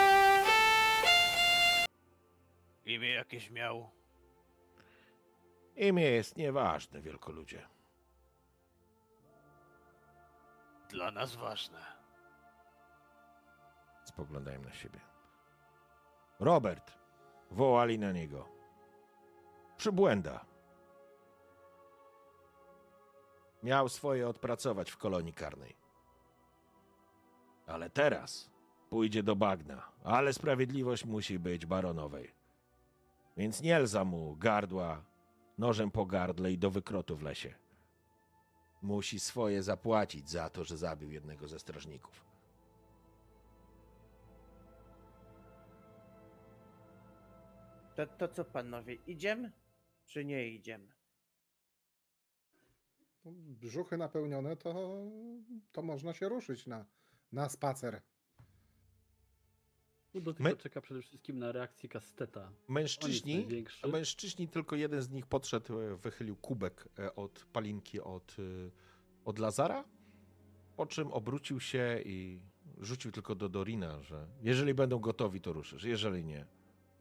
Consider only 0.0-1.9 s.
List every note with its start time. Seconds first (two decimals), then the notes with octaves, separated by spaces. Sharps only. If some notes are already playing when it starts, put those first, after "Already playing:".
Already playing: G4
0.44 A4
1.04 F5
1.35 F5